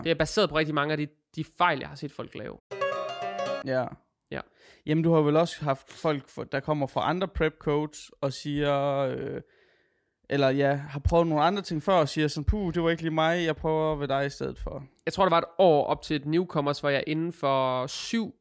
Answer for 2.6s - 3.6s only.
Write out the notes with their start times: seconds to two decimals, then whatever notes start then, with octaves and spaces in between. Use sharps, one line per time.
2.71 G3 D#5
2.81 C#5
2.92 F4 D#5
3.09 F5
3.22 G3
3.39 C#5
3.46 C#4 D#5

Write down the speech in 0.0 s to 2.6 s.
Det er baseret på rigtig mange af de, de fejl, jeg har set folk lave.